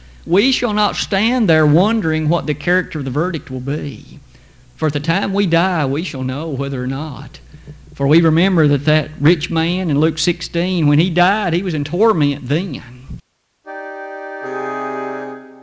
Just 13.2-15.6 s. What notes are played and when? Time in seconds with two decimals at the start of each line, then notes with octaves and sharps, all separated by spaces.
13.66 D#4 G4 D5
14.43 C3 G#4